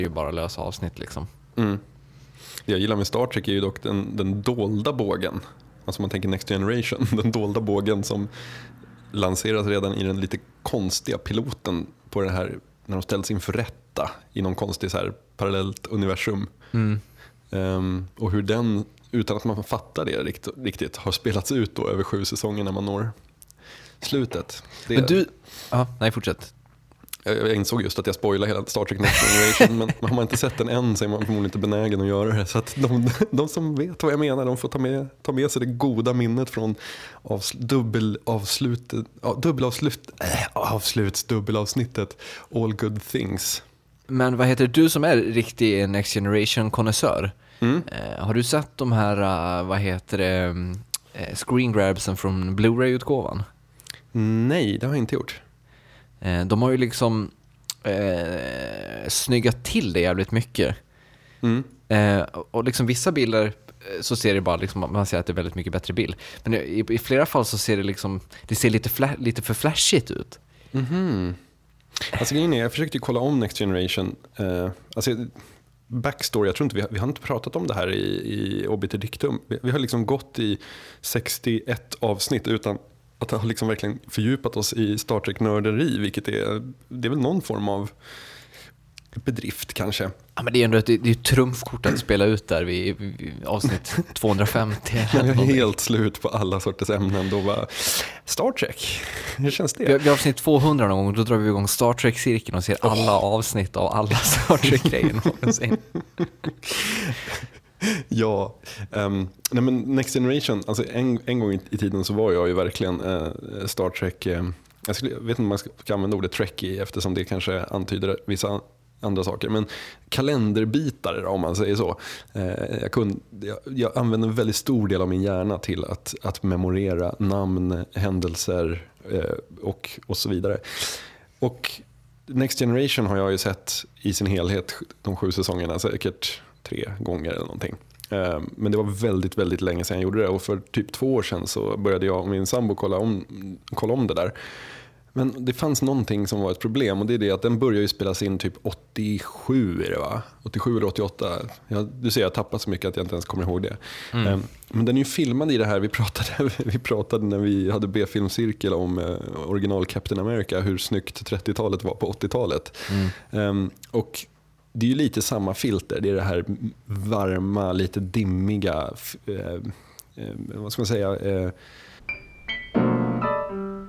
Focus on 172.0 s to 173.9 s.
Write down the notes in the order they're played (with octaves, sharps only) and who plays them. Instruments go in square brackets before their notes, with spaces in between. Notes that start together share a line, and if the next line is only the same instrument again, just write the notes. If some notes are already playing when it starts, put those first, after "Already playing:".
[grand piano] D7
B6 C#7 G7
B2 D3 F3 F#3 A3 A#3
A4 D5 D#5 B5 D#6 E6
G3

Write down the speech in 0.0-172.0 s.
ju bara lösa avsnitt liksom. Mm. Det jag gillar med Star Trek är ju dock den, den dolda bågen. Alltså man tänker Next Generation, den dolda bågen som lanseras redan i den lite konstiga piloten på det här när de ställs inför rätta i någon konstig så här parallellt universum. Mm. Um, och hur den, utan att man fattar det riktigt, har spelats ut då över sju säsonger när man når slutet. Det... Men du, ja, nej fortsätt. Jag insåg just att jag spoilade hela Star Trek Next Generation, men har man inte sett den än så är man förmodligen inte benägen att göra det. Så att de, de som vet vad jag menar, de får ta med, ta med sig det goda minnet från avs, dubbelavslutet, dubbelavslut, äh, avsluts, dubbelavsnittet All Good Things. Men vad heter du som är riktig Next Generation-konnässör? Mm. Eh, har du sett de här, uh, vad heter det, uh, screen grabsen från Blu-ray-utgåvan? Nej, det har jag inte gjort. Eh, de har ju liksom eh, snyggat till det jävligt mycket. Mm. Eh, och liksom vissa bilder eh, så ser det bara, liksom, man ser att det är väldigt mycket bättre bild. Men i, i flera fall så ser det liksom, det ser lite, fla, lite för flashigt ut. Mm -hmm. Alltså grejen är, jag försökte kolla om Next Generation. Uh, alltså, backstory, jag tror inte vi, vi har inte pratat om det här i, i Obiter Dictum. Vi, vi, har liksom gått i 61 avsnitt utan att ha liksom verkligen fördjupat oss i Star Trek-nörderi, vilket är, det är väl någon form av bedrift kanske. Ja, men det är ett, det är trumfkort att spela ut där vid, vid avsnitt 250. Jag är helt slut på alla sorters ämnen. Då bara, Star Trek, hur känns det? Vid, vid avsnitt 200 någon gång, då drar vi igång Star Trek-cirkeln och ser alla avsnitt av alla Star Trek-grejer någonsin. ja, um, nej men Next Generation, alltså en, en gång i tiden så var jag ju verkligen uh, Star Trek, uh, jag, skulle, jag vet inte om man ska använda ordet trekkie eftersom det kanske antyder vissa andra saker. Men kalenderbitare om man säger så. Eh, jag, kunde, jag, jag använde en väldigt stor del av min hjärna till att, att memorera namn, händelser eh, och, och så vidare. Och Next Generation har jag ju sett i sin helhet de sju säsongerna säkert tre gånger eller någonting. Eh, men det var väldigt, väldigt länge sedan jag gjorde det och för typ två år sedan så började jag och min sambo kolla om, kolla om det där. Men det fanns någonting som var ett problem och det är det att den började ju spelas in typ 87 är det va? 87 eller 88. Jag, du ser jag har tappat så mycket att jag inte ens kommer ihåg det. Mm. Um, men den är ju filmad i det här, vi pratade, vi pratade när vi hade B-filmcirkel om uh, original Captain America, hur snyggt 30-talet var på 80-talet. Mm. Um, och det är ju lite samma filter. Det är det här varma, lite dimmiga, eh, eh, vad ska man säga, eh,